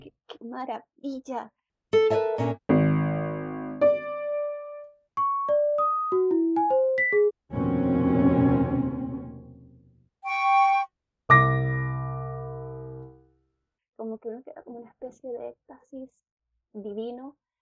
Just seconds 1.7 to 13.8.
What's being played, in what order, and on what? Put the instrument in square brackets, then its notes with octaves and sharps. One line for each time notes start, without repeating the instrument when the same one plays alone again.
[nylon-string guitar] A4
A#4 B4 C#5 D5 E5 A5
A#2 A#3 C#4 D4
[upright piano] G#1
D5
[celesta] C#6
D5
D#6
F#4
E4
G#5
C5
B6
G#4
[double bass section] F1 D#2 B2 A#3 C4 C#4
[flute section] G5 C#6
[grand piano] C2 D6 A#6